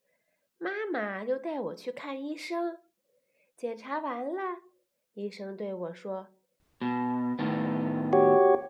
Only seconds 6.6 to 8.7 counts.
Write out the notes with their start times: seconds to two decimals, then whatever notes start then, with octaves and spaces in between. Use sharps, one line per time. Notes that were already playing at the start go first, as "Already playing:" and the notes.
6.81 B2
7.39 A2 D#3 B3
8.13 F#4 G4 C#5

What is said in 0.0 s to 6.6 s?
妈妈又带我去看医生，检查完了，医生对我说